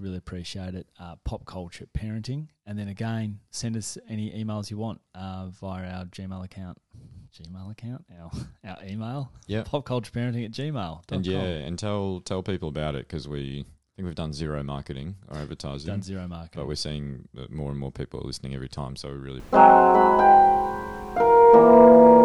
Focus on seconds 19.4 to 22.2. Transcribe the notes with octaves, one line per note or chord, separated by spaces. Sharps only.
F#3 G#3 C4
G#3 B5
G5
A#4 F5
A#2 E3 A#3